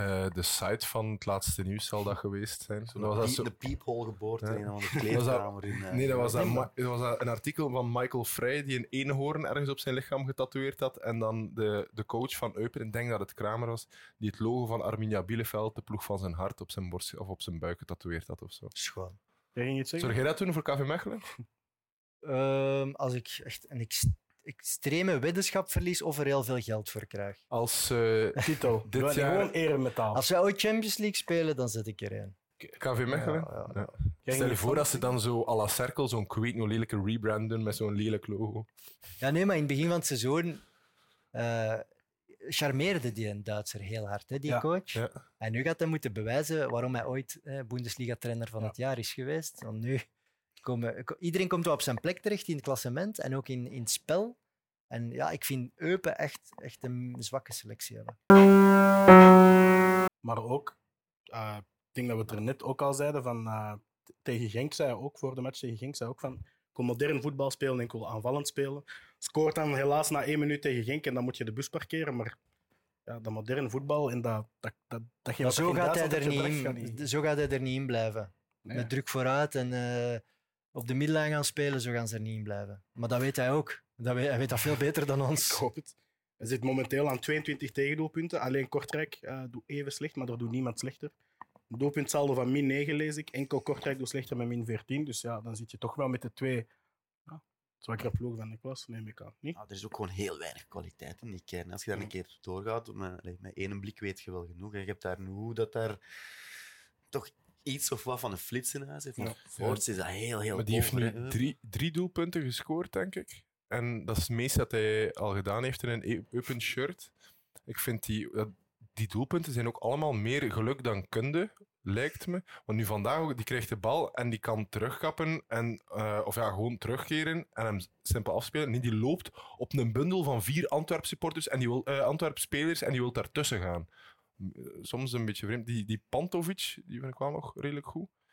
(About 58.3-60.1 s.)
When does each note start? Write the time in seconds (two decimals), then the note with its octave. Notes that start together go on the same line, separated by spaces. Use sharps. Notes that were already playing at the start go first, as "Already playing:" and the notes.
Already playing: G3
59.08 F#3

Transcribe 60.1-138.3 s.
Maar ook, eh, ik denk dat we het er net ook al zeiden, van, eh, tegen Genk zei ook, voor de match tegen Genk, zei ook van, ik wil modern voetbal spelen en ik wil aanvallend spelen. Scoort dan helaas na één minuut tegen Genk en dan moet je de bus parkeren, maar ja, dat moderne voetbal en dat, dat, dat, dat, Maar zo, gaat hij er dat niet in, zo gaat hij er niet in blijven. Nee. Met druk vooruit en eh, op de middenlijn gaan spelen, zo gaan ze er niet in blijven. Maar dat weet hij ook. Dat weet, hij weet dat veel beter dan Ik ons. hoop het. Hij zit momenteel aan 22 tegendoelpunten. Alleen Kortrijk eh, doet even slecht, maar er doet niemand slechter. Een doelpuntsaldo van min 9 lees ik. Enkel Kortrijk doet slechter met min 14. Dus ja, dan zit je toch wel met de twee ja, zwakkere ploegen van de klas, neem ik aan. Niet? Ja, er is ook gewoon heel weinig kwaliteit in die kern. Als je daar een keer doorgaat, met, met één blik weet je wel genoeg. hè. Je hebt daar nu dat daar toch iets of wat van een flits in huis heeft. Maar Ja. voorts is dat heel, heel Maar die heeft nu drie, drie doelpunten gescoord, denk ik. En dat is het meeste dat hij al gedaan heeft in een e- open shirt. Ik vind die, die doelpunten zijn ook allemaal meer geluk dan kunde, lijkt me. Want nu vandaag ook, die krijgt de bal en die kan terugkappen. En, eh, of ja, gewoon terugkeren en hem simpel afspelen. Nee, die loopt op een bundel van vier Antwerp supporters en die wil, eh, Antwerp spelers en die wil daartussen gaan. Eh, Soms een beetje vreemd. Die, die Pantovic, die vind ik wel nog redelijk goed.